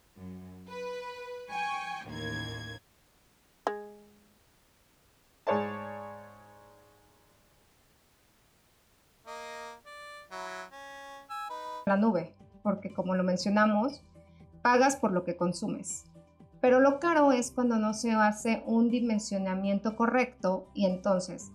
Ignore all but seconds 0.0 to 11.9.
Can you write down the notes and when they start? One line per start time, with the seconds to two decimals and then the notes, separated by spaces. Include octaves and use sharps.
0.18 F#2
0.68 B4
1.50 G5 G#5 C#6
2.06 A1 D#2 A#3 G#6
3.67 G#3
5.47 G#2 G#4 C#5 D5 A5
9.27 A#3 D#5
9.86 D5
10.31 F#3 E4
10.72 C#4
11.30 G#5 E6
11.50 D#4 B4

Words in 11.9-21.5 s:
la nube, porque como lo mencionamos, pagas por lo que consumes. Pero lo caro es cuando no se hace un dimensionamiento correcto y entonces